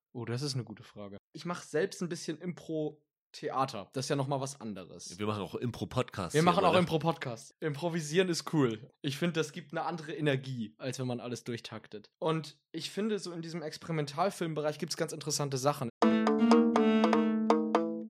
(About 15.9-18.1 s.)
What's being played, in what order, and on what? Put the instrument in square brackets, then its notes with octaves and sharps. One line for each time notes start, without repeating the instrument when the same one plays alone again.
[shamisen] E3 [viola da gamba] A3
[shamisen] D3
[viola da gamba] A#3
[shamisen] D#3
[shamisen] D3 [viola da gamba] A3
[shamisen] E3
D#3
D#3
E3